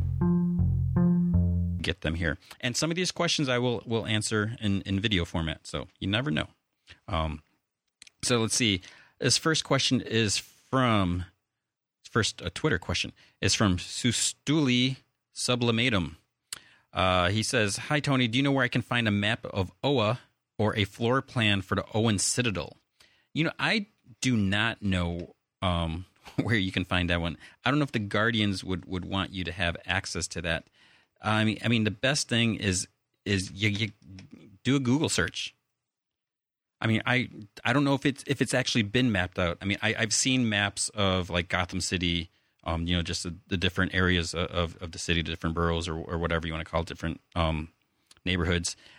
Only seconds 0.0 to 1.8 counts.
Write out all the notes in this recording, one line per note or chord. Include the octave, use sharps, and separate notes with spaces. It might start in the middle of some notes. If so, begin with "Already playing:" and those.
Already playing: F1
F3
F1
F3
F2